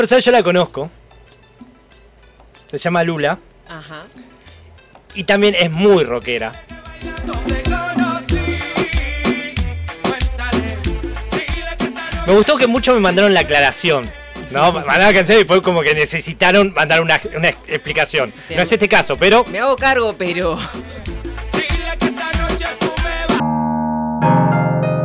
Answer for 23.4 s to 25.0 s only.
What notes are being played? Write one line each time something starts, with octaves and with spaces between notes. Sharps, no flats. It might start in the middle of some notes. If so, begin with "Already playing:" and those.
Already playing: D#2 D#3 G#5
F2 C3 D#3 G#5
F5
D#5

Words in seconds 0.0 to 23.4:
persona yo la conozco. Se llama Lula. Ajá. Y también es muy rockera. Me gustó que muchos me mandaron la aclaración. No, mandaron la canción y después como que necesitaron mandar una, una explicación. No es este caso, pero Me hago cargo, pero